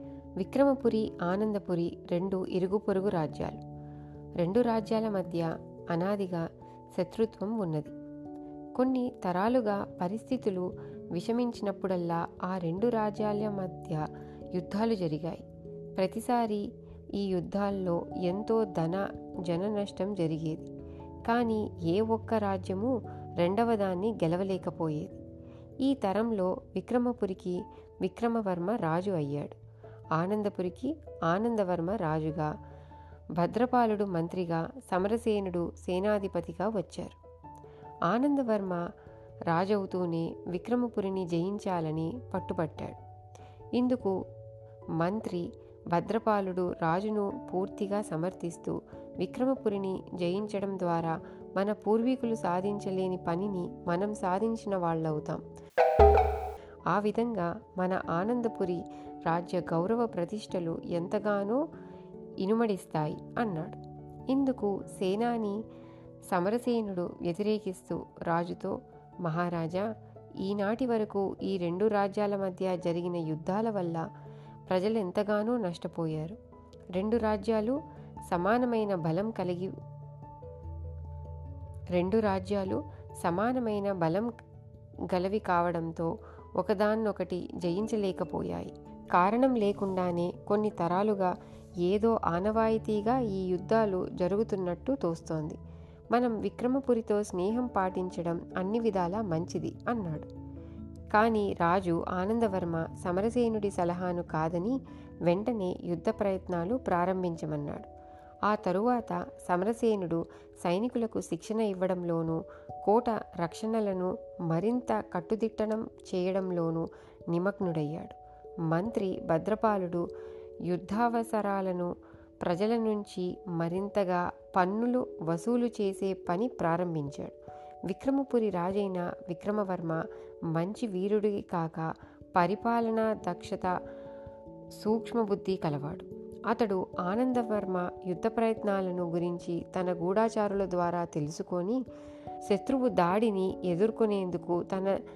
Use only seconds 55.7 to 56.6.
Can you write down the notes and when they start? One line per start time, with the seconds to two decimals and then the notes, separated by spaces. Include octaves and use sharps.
55.78 B4 D#5 E5 F#5 G5
55.99 D2 G#4 E5 G5
56.15 A4 F#5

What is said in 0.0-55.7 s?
విక్రమపురి ఆనందపురి రెండు ఇరుగు పొరుగు రాజ్యాలు. రెండు రాజ్యాల మధ్య అనాదిగా శత్రుత్వం ఉన్నది. కొన్ని తరాలుగా పరిస్థితులు విషమించినప్పుడల్లా ఆ రెండు రాజ్యాల మధ్య యుద్ధాలు జరిగాయి. ప్రతిసారి ఈ యుద్ధాల్లో ఎంతో ధన జన నష్టం జరిగేది. కానీ ఏ ఒక్క రాజ్యము రెండవ దాన్ని గెలవలేకపోయేది. ఈ తరంలో విక్రమపురికి విక్రమవర్మ రాజు అయ్యాడు. ఆనందపురికి ఆనందవర్మ రాజుగా భద్రపాలుడు మంత్రిగా సమరసేనుడు సేనాధిపతిగా వచ్చారు. ఆనందవర్మ రాజవుతూనే విక్రమపురిని జయించాలని పట్టుబట్టాడు. ఇందుకు మంత్రి భద్రపాలుడు రాజును పూర్తిగా సమర్థిస్తూ విక్రమపురిని జయించడం ద్వారా మన పూర్వీకులు సాధించలేని పనిని మనం సాధించిన వాళ్ళవుతాం.